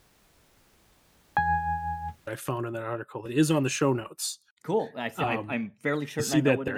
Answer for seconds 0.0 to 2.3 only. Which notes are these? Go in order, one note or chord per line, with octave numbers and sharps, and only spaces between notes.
E2 G#5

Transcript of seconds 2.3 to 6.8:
I found in that article. It is on the show notes. Cool. I, see, Um, I, I'm fairly certain see I know that what there.